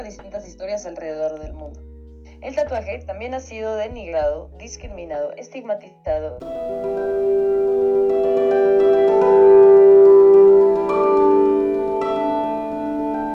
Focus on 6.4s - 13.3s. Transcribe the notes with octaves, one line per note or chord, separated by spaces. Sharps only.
E4 E5
B3
G3
G3
E4 G5
B3
G3
G3
E4
B3
G3
G3
E4 E5
B3 D5
G3 D5
G3 G5
G3
E4 E5
E4 G4
G3 A4
G3 B4
E4
E4
G3
G3
E4
E4
G3
G3
E4
E4
G3
A3 D5
D4
D4
A3
A3
D4
D4
A3
A3 E5
D4
D4
A3
A3
D4
D4
A3
A3 G5